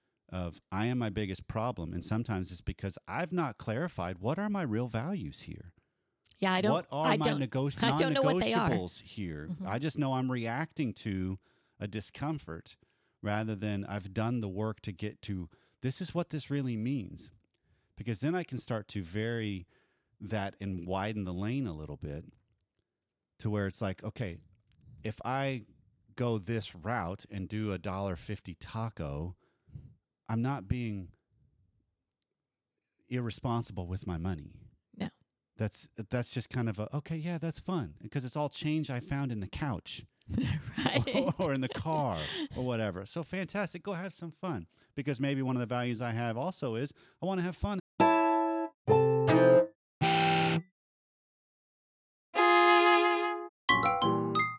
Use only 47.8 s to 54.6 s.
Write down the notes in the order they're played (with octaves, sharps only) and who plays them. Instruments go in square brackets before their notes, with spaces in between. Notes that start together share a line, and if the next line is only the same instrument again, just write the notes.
[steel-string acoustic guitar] E4 C#5 A5
[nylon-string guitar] C3 A4 A5
[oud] E3 F3 D#4
[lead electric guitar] E3 G4 [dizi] G5
[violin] F4 G#4
[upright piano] A#1 F#2 [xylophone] C6 C#6 B6
[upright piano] B4 F5 [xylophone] G5 E6
[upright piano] A#2 E3 G3 [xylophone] C6
[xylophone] D#6 C7